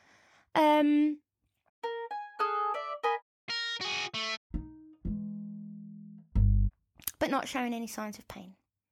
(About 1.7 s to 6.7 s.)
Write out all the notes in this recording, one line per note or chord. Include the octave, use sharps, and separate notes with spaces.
A#4
G#5
G#4 A4 F6 F#6
D5 E5
A#4 D#5 G#5 B5
A#4
F#4 G#4
A3
D#4
E3 G#3
G1